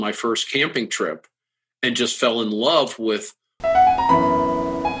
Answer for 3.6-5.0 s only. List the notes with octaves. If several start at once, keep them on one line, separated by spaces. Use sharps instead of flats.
E5
F#5
G#5
A#5
F#2 E3 B3 B5
G#5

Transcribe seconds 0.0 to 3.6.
my first camping trip and just fell in love with